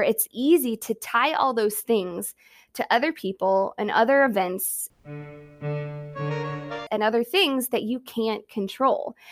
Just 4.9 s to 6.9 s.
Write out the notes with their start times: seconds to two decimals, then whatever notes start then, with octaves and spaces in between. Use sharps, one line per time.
5.05 D3
5.61 D3
6.16 D3 C#5
6.30 A#4
6.44 C#5
6.71 A#4 D5 F5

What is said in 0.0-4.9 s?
it's easy to tie all those things to other people and other events